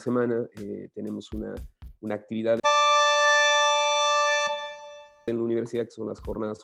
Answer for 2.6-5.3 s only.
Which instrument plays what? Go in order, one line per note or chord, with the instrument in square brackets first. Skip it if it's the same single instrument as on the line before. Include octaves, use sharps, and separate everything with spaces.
[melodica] D5 A5 D6